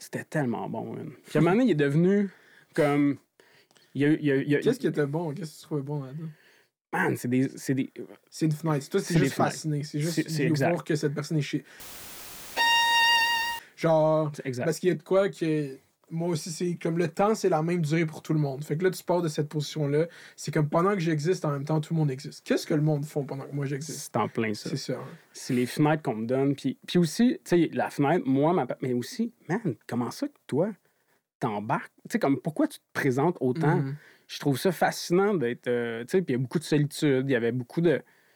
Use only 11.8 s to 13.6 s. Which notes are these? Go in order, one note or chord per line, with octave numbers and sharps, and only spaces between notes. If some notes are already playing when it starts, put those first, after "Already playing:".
A#5 F7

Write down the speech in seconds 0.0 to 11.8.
C'était tellement bon, man. Puis à un moment donné, il est devenu comme. Il y a, il y a- il y a- Qu'est-ce qui était bon? Qu'est-ce que tu trouvais bon là-dedans? Man, c'est des. C'est des. C'est une fenêtre. Toi, c'est juste fasciné. C'est juste c'est voir que cette personne est chez.